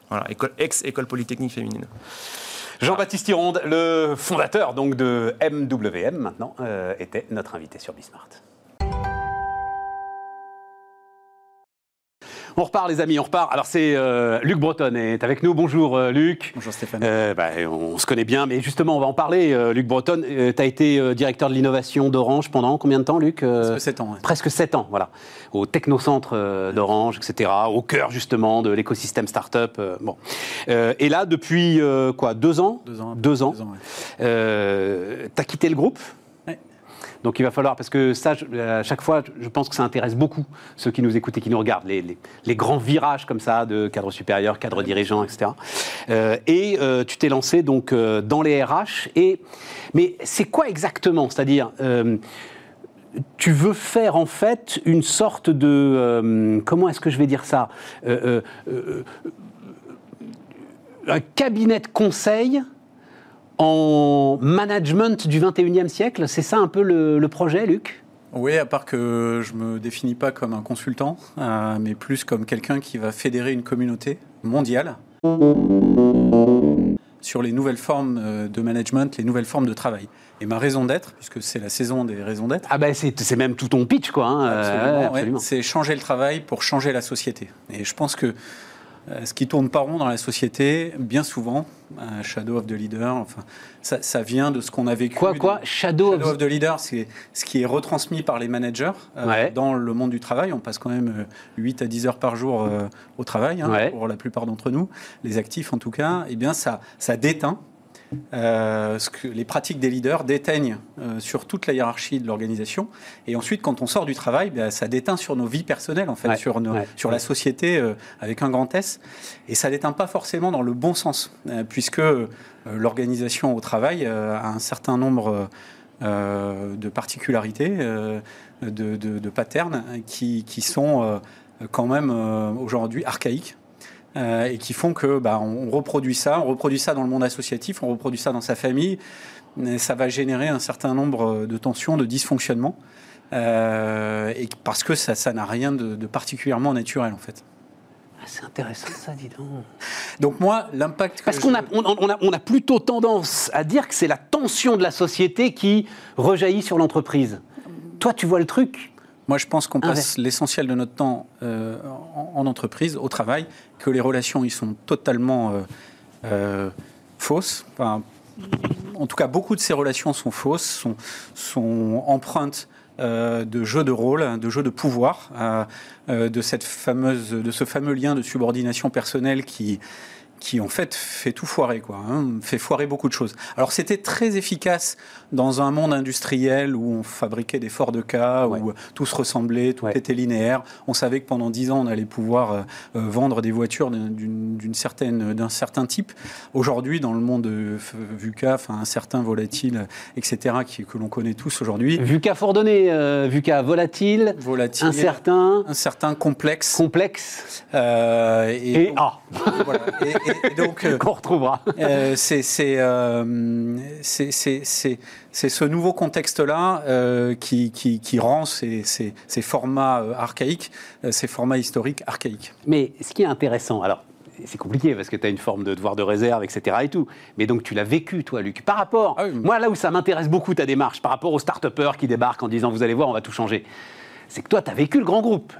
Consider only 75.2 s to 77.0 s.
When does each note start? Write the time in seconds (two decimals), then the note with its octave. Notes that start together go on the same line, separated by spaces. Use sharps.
75.24 E3
75.41 D3
75.54 F#1
75.69 G2
75.81 F#1
75.96 B2
76.13 B1
76.32 A#2
76.47 B2
76.61 D2
76.76 E1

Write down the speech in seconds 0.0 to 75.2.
Voilà, ex-école polytechnique féminine. Jean-Baptiste Hironde, le fondateur donc de MWM maintenant, euh, était notre invité sur Bismart. On repart, les amis, on repart. Alors, c'est euh, Luc Breton est avec nous. Bonjour, euh, Luc. Bonjour, Stéphane. Bah, on se connaît bien, mais justement, on va en parler. Luc Breton, tu as été directeur de l'innovation d'Orange pendant combien de temps, Luc Presque 7 ans. Presque 7 ans, voilà. Au technocentre d'Orange, etc. Au cœur, justement, de l'écosystème start-up. bon. et là, depuis quoi Deux ans? Deux ans. Deux ans. tu as quitté le groupe? Donc il va falloir, parce que ça, à chaque fois, je pense que ça intéresse beaucoup ceux qui nous écoutent et qui nous regardent, les, grands virages comme ça de cadre supérieur, cadre dirigeant, etc. Euh, et euh, tu t'es lancé donc euh, dans les RH. Et, mais c'est quoi exactement? C'est-à-dire tu veux faire en fait une sorte de comment est-ce que je vais dire ça? Un cabinet de conseil en management du 21e siècle. C'est ça un peu le, projet, Luc? Oui, à part que je me définis pas comme un consultant, euh, mais plus comme quelqu'un qui va fédérer une communauté mondiale